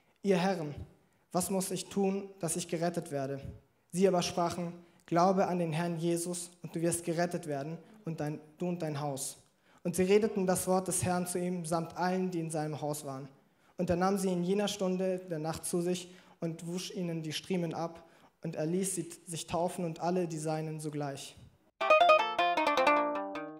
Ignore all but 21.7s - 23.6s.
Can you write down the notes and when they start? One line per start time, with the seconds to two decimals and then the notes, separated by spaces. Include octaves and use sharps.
21.81 A3 G4
21.90 D#5
22.00 F3 F5
22.09 D#5
22.18 A#3 A4
22.38 F3 F4
22.57 A3 D#4
22.67 D4
22.77 F3 C4
22.87 D4
22.96 A#3
23.15 G3
23.35 D#3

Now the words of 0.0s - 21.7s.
Ihr Herren, was muss ich tun, dass ich gerettet werde? Sie aber sprachen, Glaube an den Herrn Jesus und du wirst gerettet werden und dein, du und dein Haus. Und sie redeten das Wort des Herrn zu ihm samt allen, die in seinem Haus waren. Und er nahm sie in jener Stunde der Nacht zu sich und wusch ihnen die Striemen ab und er ließ sie sich taufen und alle die Seinen sogleich.